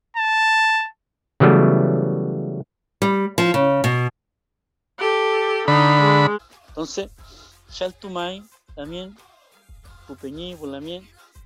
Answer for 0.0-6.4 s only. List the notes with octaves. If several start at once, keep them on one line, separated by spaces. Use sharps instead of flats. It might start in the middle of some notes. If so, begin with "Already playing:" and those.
A5
C#3 E3 F#3 G3 A3 B3
G3
F3
C#3
B2
G4 A4
D3 D#4 B5
G#3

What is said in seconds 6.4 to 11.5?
Entonces, Chaltumay también, Pupeñí, Polamien,